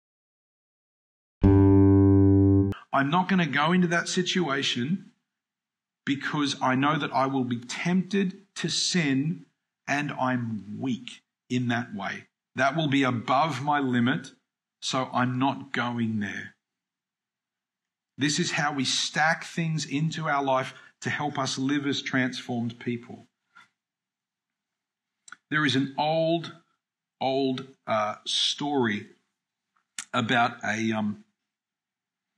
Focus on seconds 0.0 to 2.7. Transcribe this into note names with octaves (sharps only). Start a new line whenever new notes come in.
G2